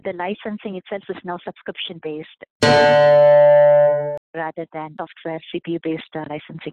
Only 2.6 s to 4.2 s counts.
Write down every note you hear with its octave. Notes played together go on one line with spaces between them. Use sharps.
D3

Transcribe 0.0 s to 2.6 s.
The licensing itself is now subscription based